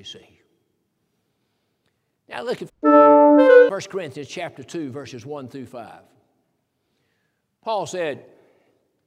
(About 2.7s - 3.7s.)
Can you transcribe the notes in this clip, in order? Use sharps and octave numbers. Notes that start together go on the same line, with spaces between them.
D4 A4
C5
B4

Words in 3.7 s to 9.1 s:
1 Corinthians chapter 2, verses 1 through 5. Paul said,